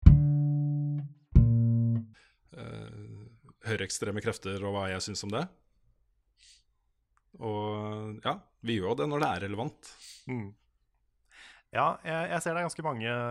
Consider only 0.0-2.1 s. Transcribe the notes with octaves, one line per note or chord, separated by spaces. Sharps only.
D3
A#2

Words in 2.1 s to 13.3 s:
eh, høyreekstreme krefter og hva jeg syns om det. Og ja, vi gjør jo det når det er relevant. Mm. Ja, jeg, jeg ser det er ganske mange